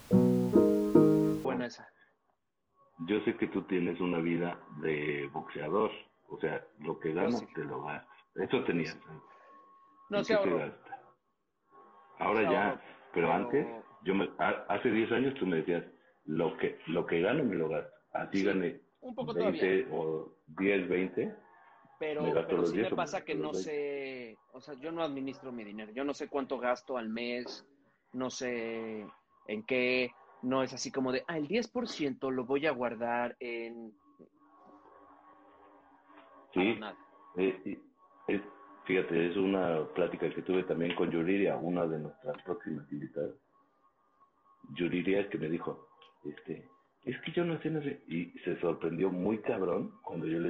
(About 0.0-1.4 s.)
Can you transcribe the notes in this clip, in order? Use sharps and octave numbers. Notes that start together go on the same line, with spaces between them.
B2 F#3 B3
G#3 D#4 A#4
D#3 G#3 D#4 A#4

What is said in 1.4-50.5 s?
buena esa. Yo sé que tú tienes una vida de boxeador, o sea, lo que ganas sí. te lo gastas. Eso tenías. ¿eh? No ¿En se gasta? Ahora Se ya, pero antes, yo me, ha- hace 10 años tú me decías, lo que, lo que gano me lo gasto. Así Sí, gané un poco 20 o 10, 20. Pero, Me pero los sí 10 me pasa que no 20. sé, o sea, yo no administro mi dinero, yo no sé cuánto gasto al mes, no sé en qué, no es así como de, ah, el 10% lo voy a guardar en... Sí, Nada. Eh, es- fíjate, es una plática que tuve también con Yuriria, una de nuestras próximas invitadas. Yuriria que me dijo, este, es que yo no sé, no sé, y se sorprendió muy cabrón cuando yo le